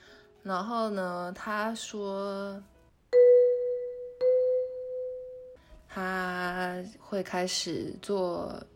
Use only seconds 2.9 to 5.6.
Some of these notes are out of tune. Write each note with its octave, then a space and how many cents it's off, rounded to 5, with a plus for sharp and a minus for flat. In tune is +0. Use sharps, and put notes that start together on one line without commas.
B4 -5
B4 +45